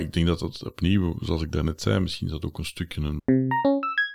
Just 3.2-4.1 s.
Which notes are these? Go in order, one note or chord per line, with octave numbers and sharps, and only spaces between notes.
C3
A#5
C#4
E6
G#6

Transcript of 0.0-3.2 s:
ik denk dat dat opnieuw, zoals ik daarnet zei, misschien is dat ook een stukje een,